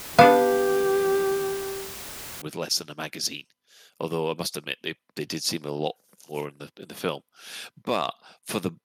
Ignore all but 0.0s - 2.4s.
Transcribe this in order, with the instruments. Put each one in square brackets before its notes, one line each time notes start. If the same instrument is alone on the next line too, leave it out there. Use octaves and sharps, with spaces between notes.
[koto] B3 D4 [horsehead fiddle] G4 [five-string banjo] F5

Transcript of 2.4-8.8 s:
with less than a magazine. Although I must admit they, they did seem a lot more in the in the film. But for the